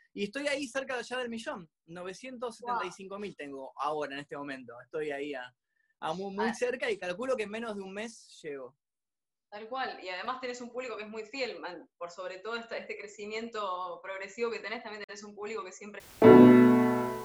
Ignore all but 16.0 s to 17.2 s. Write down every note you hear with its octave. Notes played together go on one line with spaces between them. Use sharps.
B2 A3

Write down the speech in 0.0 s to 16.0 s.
Y estoy ahí cerca ya del millón. 975 mil tengo ahora en este momento. Estoy ahí a, muy, muy ah. cerca y calculo que en menos de un mes llego. Tal cual, y además tenés un público que es muy fiel, por sobre todo este, este, crecimiento progresivo que tenés, también tenés un público que siempre